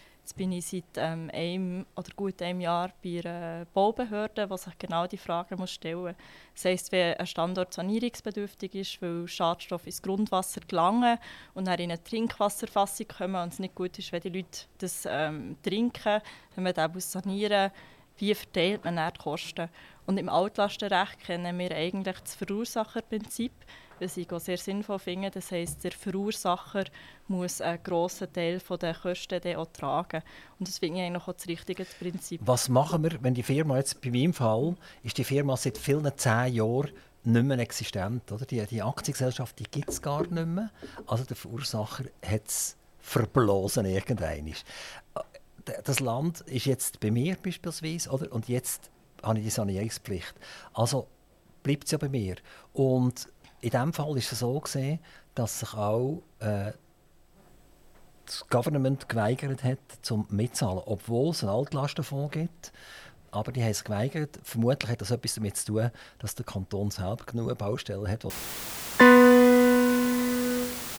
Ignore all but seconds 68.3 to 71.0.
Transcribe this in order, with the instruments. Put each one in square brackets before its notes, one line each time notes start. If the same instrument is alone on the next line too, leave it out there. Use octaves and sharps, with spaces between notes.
[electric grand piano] B3 B4 C6 A6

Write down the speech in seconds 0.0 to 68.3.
Jetzt bin ich seit ähm, einem oder gut einem Jahr bei einer Baubehörde, die sich genau die Frage muss stellen muss. Das heisst, wenn ein Standort sanierungsbedürftig ist, weil Schadstoffe ins Grundwasser gelangen und dann in eine Trinkwasserfassung kommen und es nicht gut ist, wenn die Leute das ähm, trinken, wenn man das sanieren wie verteilt man dann die Kosten? Und im Altlastenrecht kennen wir eigentlich das Verursacherprinzip was ich auch sehr sinnvoll finde. Das heisst, der Verursacher muss einen grossen Teil der Kosten auch tragen. Und das finde ich eigentlich auch das richtige Prinzip. Was machen wir, wenn die Firma jetzt, bei meinem Fall, ist die Firma seit vielen zehn Jahren nicht mehr existent. Oder? Die, die Aktiengesellschaft gibt es gar nicht mehr. Also der Verursacher hat es verblosen irgendwann. Das Land ist jetzt bei mir beispielsweise, oder? und jetzt habe ich die Sanierungspflicht. Also bleibt es ja bei mir. Und in diesem Fall ist es so gesehen, dass sich auch äh, das Government geweigert hat, zum mitzahlen, obwohl es einen Altlastenfonds gibt. Aber die haben es geweigert. Vermutlich hat das etwas damit zu tun, dass der Kanton selber genug Baustellen hat, wo